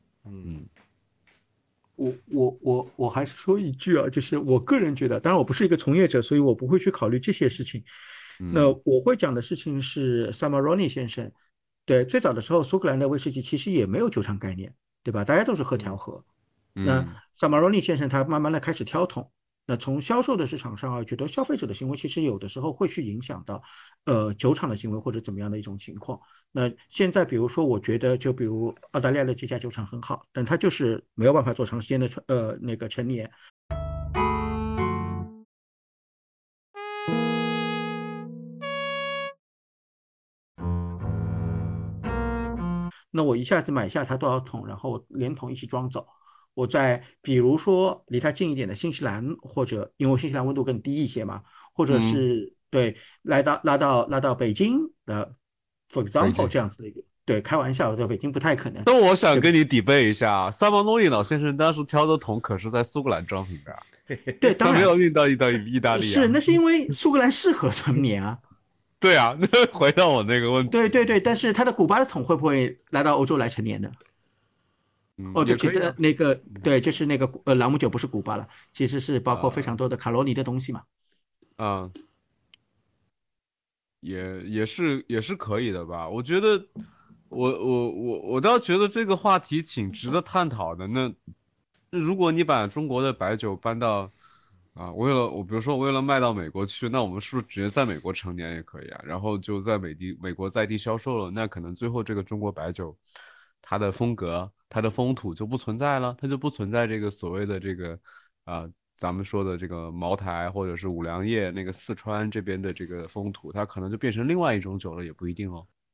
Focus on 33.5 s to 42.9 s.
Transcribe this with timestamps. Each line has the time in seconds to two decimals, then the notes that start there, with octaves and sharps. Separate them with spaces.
33.71 G1 D2 E5
34.15 A3 F#4 G#4 B5
34.77 F#2 D3 F3 F#4 C6
36.77 G#4
37.08 E3 A#3
38.63 C#5
40.57 F2
40.99 G#1 E2
42.01 B1 A#3
42.57 F3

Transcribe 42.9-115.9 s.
那我一下子买下它多少桶，然后连桶一起装走。我在比如说离它近一点的新西兰，或者因为新西兰温度更低一些嘛，或者是对来到拉到拉到北京的，for example 这样子的一个。对，开玩笑，在北京不太可能。那我想跟你抵背一下，萨邦诺伊老先生当时挑的桶可是在苏格兰装瓶的， 对，他没有运到意大利，意大利是，那是因为苏格兰适合陈年啊。对啊，那 回到我那个问题，对对对，但是他的古巴的桶会不会来到欧洲来成年的？哦，对，其实那个对，就是那个呃朗姆酒不是古巴了，其实是包括非常多的卡罗尼的东西嘛。啊，也也是也是可以的吧？我觉得。我我我我倒觉得这个话题挺值得探讨的。那如果你把中国的白酒搬到啊，为了我比如说为了卖到美国去，那我们是不是直接在美国成年也可以啊？然后就在美地美国在地销售了，那可能最后这个中国白酒它的风格、它的风土就不存在了，它就不存在这个所谓的这个啊，咱们说的这个茅台或者是五粮液那个四川这边的这个风土，它可能就变成另外一种酒了，也不一定哦。